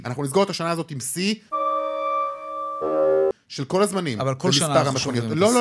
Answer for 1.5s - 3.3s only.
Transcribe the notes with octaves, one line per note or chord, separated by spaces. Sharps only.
D#4 C#5 D6
D#2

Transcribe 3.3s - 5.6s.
של כל הזמנים. אבל כל שנה אנחנו. שומרים את לא, לא, השיא.